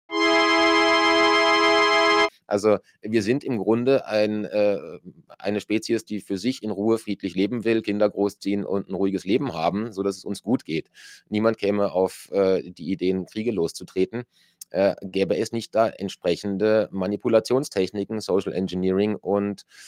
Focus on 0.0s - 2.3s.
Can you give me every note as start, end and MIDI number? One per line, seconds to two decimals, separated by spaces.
0.12 2.25 64
0.12 2.25 68
0.12 2.25 84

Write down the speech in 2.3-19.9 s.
Also, wir sind im Grunde ein äh, eine Spezies, die für sich in Ruhe friedlich leben will, Kinder großziehen und 'n ruhiges Leben haben, sodass es uns gut geht. Niemand käme auf, äh, die Ideen, Kriege loszutreten, äh, gäbe es nicht da entsprechende Manipulationstechniken, Social Engineering und,